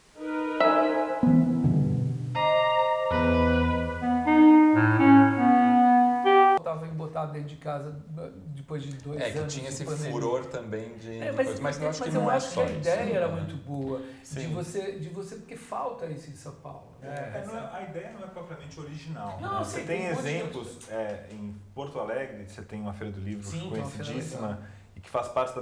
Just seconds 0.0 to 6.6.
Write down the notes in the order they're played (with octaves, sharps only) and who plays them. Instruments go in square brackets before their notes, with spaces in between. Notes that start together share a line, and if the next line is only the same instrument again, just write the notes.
[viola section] D#4 A#4 B4
[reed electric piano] C5 G#5 [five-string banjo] E5
[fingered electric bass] E3 B3
G2 B2 D3
[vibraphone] C5 D#5 D6 [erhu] A#5
[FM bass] E2 [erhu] B4
[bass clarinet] B3
D#4
A2
C#4
B3
G4